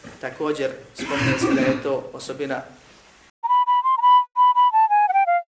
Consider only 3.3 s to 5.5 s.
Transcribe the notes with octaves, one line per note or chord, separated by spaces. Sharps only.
A#5
B5
B5
C6
A#5
B5
B5
B5
A5
G#5
F#5
G5
F5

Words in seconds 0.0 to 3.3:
Također spominje se da je to osobina